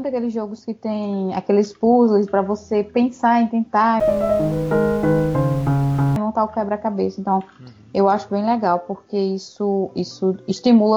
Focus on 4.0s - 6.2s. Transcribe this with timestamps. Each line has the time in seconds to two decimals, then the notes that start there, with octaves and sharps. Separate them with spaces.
4.01 D#5
4.07 G#3 D5
4.21 E5
4.29 D#5
4.39 D#3
4.51 B4
4.71 G#3 A#4
5.03 D#3 B4
5.35 C#3 C5
5.67 C#3
5.98 C#3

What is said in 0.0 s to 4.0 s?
daqueles jogos que tem aqueles puzzles para você pensar em tentar